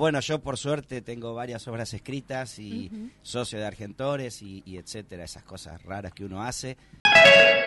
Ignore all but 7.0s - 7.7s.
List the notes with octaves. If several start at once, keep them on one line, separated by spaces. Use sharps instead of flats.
G#5
E5
C#5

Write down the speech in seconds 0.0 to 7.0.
bueno, yo por suerte tengo varias obras escritas y socio de Argentores y, y etcétera, esas cosas raras que uno hace.